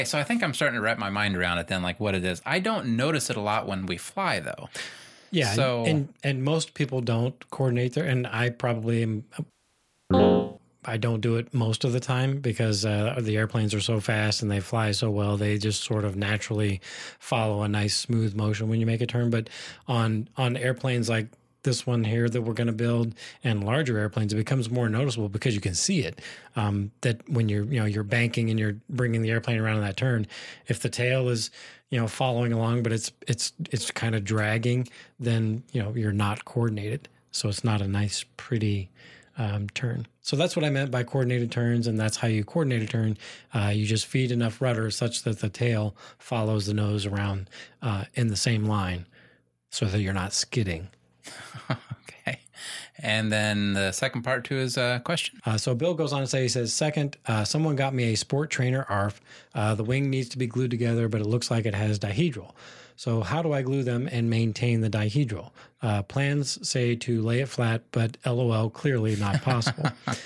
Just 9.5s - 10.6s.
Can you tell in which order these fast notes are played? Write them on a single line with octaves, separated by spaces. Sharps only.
F#2 C4 A#2 G#3 A#3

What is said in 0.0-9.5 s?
So I think I'm starting to wrap my mind around it. Then, like what it is. I don't notice it a lot when we fly, though. Yeah, So- and and most people don't coordinate there, and I probably am.